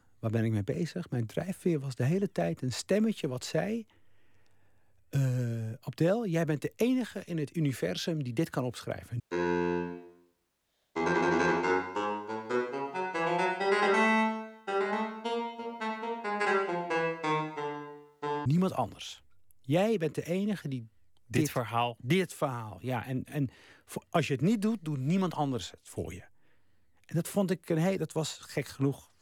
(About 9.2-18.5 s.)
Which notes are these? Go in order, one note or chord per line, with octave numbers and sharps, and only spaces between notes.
F2
E2
F2
E2
F2
E2
F2
E2
F#2
G#2
A2
B2
C#3
F#3
E3
F3
F#3
G3
G#3
G3
A3
G3
G#3
A3
A#3
A#3
A3
A#3
G#3
G#3
G3
F3
E3
D#3
D3
D3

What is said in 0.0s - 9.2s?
Waar ben ik mee bezig? Mijn drijfveer was de hele tijd een stemmetje wat zei... eh Abdel, jij bent de enige in het universum die dit kan opschrijven.